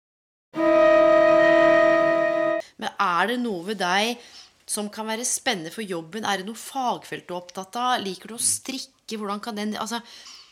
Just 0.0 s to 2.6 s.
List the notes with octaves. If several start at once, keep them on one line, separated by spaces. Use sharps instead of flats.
E4 D#5